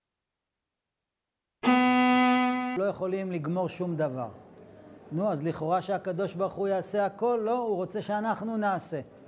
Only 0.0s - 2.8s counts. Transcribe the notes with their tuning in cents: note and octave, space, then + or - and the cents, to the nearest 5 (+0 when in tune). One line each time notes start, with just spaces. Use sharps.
B3 +25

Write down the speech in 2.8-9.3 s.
לא יכולים לגמור שום דבר. נו, אז לכאורה שהקדוש ברוך הוא יעשה הכל? לא, הוא רוצה שאנחנו נעשה.